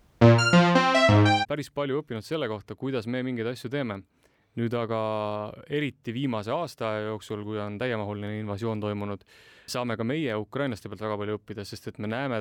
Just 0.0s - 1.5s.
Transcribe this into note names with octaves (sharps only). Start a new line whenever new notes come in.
A#2
F6
F3
C4
E5
G#2
G5